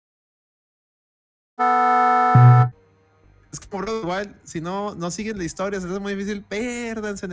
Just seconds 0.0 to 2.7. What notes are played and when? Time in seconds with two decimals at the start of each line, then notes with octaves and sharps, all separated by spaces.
1.59 B3 A4
2.35 B2